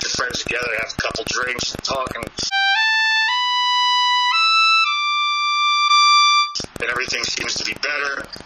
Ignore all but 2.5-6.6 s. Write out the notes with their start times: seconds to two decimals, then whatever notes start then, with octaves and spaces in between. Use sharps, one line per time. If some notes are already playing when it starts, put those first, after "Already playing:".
Already playing: G5
2.76 A5
3.28 B5
4.32 E6
4.86 D6
5.90 D6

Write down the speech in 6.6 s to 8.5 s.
and everything seems to be better.